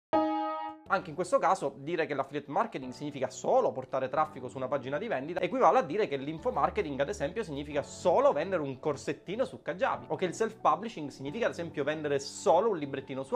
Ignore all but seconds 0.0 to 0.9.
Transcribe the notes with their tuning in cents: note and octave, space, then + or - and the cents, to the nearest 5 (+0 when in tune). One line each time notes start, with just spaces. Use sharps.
D#4 +10 G#5 +0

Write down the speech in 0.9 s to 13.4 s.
Anche in questo caso dire che l'affiliate marketing significa solo portare traffico su una pagina di vendita equivale a dire che l'info marketing ad esempio significa solo vendere un corsettino su Kajabi o che il self publishing significa ad esempio vendere solo un librettino su